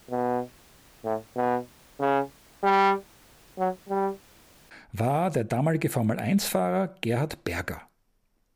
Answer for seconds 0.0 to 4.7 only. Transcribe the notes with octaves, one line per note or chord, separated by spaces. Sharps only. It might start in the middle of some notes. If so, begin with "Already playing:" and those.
B2
A2
B2
C#3
G3
F#3
G3